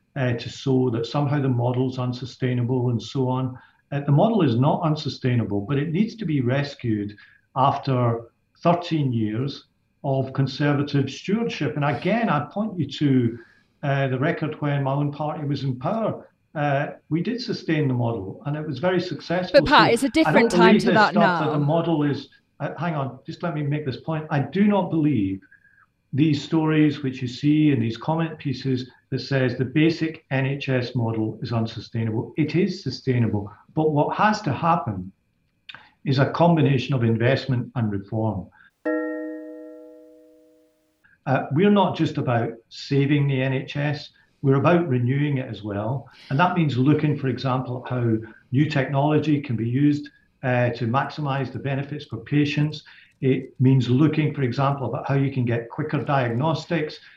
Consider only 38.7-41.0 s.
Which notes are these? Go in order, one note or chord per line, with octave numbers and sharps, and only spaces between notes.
D#4 B4 D#5 A#6